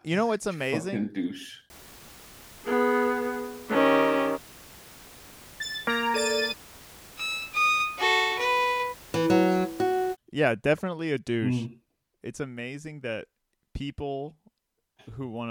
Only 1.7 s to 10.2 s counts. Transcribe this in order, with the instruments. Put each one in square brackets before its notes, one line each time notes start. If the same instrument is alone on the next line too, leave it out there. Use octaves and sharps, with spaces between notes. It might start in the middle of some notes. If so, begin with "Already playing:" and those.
[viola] B3 G#4
[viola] D#3 [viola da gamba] C#4 G4
[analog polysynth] A6
[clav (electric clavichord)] A#3 [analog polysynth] A#5 [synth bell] G#6 D7
[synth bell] A4 D5 [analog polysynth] A6 D#7
[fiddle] E6
D#6
F#4 A4
B4
[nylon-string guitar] E3
F#3
F#4